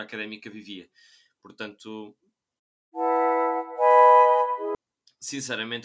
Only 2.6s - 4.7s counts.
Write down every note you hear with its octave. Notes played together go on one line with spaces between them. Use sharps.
E4 B4 F#5 A5
B4 D#5 G#5 B5
E4 G#4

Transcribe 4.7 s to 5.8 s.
sinceramente,